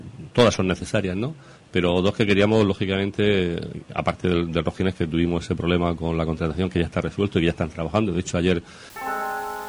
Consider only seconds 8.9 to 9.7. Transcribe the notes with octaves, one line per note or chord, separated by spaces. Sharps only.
A4
C4
G#3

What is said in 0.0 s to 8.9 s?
todas son necesarias, ¿no? Pero dos que queríamos, lógicamente, aparte del, del Rogines, que tuvimos ese problema con la contratación, que ya está resuelto y ya están trabajando. De hecho, ayer